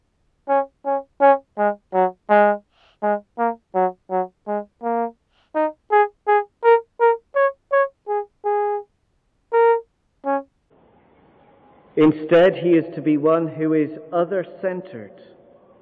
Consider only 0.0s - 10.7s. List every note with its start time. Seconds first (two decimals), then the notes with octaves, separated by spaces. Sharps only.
0.48 C#4
0.85 C#4
1.21 C#4
1.58 G#3
1.94 F#3
2.29 G#3
3.03 G#3
3.38 A#3
3.75 F#3
4.10 F#3
4.47 G#3
4.83 A#3
5.55 D#4
5.92 G#4
6.27 G#4
6.64 A#4
7.00 A#4
7.36 C#5
7.72 C#5
8.08 G#4
8.45 G#4
9.53 A#4
10.25 C#4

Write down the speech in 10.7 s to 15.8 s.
Instead, he is to be one who is other centered,